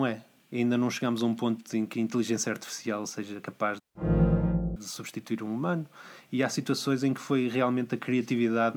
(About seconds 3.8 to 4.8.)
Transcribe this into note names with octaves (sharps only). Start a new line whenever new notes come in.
A1 D#3 F3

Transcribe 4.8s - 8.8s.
de substituir um humano, e há situações em que foi realmente a criatividade